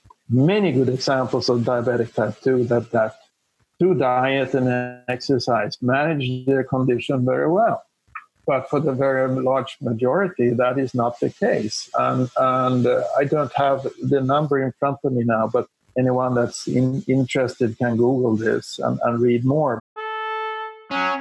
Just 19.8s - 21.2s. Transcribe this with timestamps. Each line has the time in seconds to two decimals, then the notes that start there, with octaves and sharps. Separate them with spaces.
19.98 A4
20.91 F#3 C#4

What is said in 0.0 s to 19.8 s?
many good examples of diabetic type 2 that, that through diet and exercise manage their condition very well. But for the very large majority, that is not the case. And, and uh, I don't have the number in front of me now, but anyone that's in, interested can Google this and, and, read more.